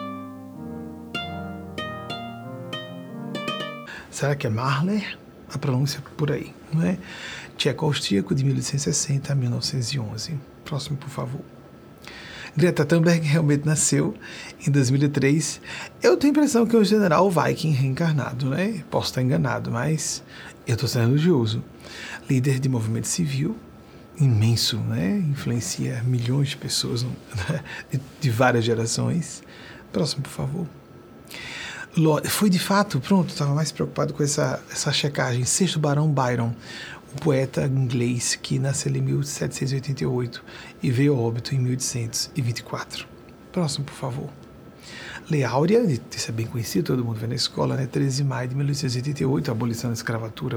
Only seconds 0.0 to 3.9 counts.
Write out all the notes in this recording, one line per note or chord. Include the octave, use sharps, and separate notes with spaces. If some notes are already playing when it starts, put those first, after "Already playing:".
Already playing: G#2 G3 C4 D5
F2 D#3 A#3
F2 D#3 G3 F5
A#2 G3 A#3 D#5
F5
C3 F3 C4
D#5
D3 G3 A#3
D5
D#5
D5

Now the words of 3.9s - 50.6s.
será que é Mahler? A pronúncia por aí, não é? Tcheco-austríaco de 1860 a 1911. Próximo, por favor. Greta Thunberg realmente nasceu em 2003. Eu tenho a impressão que é o general Viking reencarnado, né? Posso estar enganado, mas eu estou sendo elogioso. Líder de movimento civil, imenso, né? Influencia milhões de pessoas de várias gerações. Próximo, por favor. Foi de fato, pronto, estava mais preocupado com essa, essa checagem. Sexto Barão Byron, um poeta inglês que nasceu em 1788 e veio ao óbito em 1824. Próximo, por favor. Lei Áurea, isso é bem conhecido, todo mundo vê na escola, né? 13 de maio de 1888, abolição da escravatura.